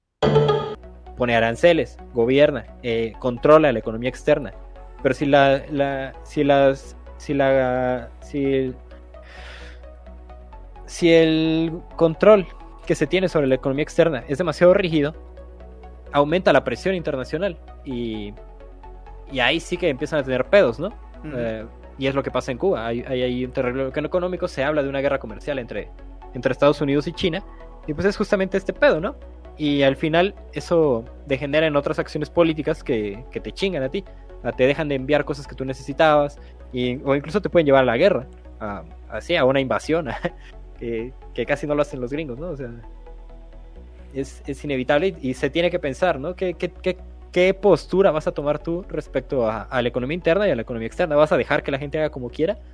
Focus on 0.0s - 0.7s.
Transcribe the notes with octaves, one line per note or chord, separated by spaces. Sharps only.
D3 F3 A3 B4
A4
G#4